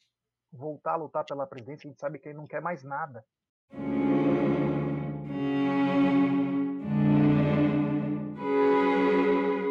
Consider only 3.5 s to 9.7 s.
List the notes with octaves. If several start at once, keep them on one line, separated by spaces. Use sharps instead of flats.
D2 D3 F3 G#3 C#4
C#3 F#3 C#4
F2 D3 G#3 D4
F#3 C#4 G#4 B4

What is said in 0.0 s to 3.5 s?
voltar a lutar pela presidência, a gente sabe que ele não quer mais nada.